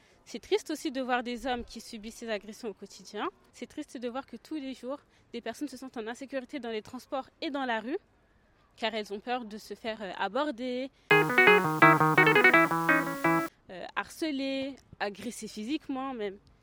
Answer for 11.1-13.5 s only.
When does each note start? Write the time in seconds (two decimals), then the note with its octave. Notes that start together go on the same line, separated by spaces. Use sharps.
11.11 D#3 G#4
11.30 B3
11.38 F#4
11.47 F#3 G#4
11.64 D#3
11.82 D#3 E4
12.00 D#3
12.18 D#3 F#4
12.26 A4
12.35 B3 G#4
12.44 F#4
12.53 E3 E4
12.71 E3
12.89 C#4 D#4
13.07 C#4
13.24 E3 E4